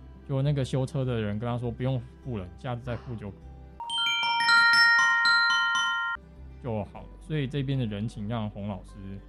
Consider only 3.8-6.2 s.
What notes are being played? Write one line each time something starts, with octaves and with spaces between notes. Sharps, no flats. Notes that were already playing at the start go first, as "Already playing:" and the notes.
Already playing: A#5
G7
F6
D7
A#5
A#6
F6
A#6
F6 A#6
C6
F6
C6
C6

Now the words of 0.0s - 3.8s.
就那个修车的人跟他说不用付了，下次再付就